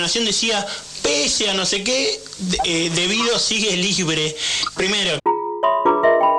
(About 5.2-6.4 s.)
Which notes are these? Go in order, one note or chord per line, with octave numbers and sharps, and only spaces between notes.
F4 G#4 A#5
C#5 E5 B5 C6 D#6
D4 F4 G#4 B4 A#5 D6
A#4 D#5 E5 C6
G5 B5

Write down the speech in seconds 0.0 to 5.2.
Nación decía pese a no sé qué, eh, debido sigue libre. Primero,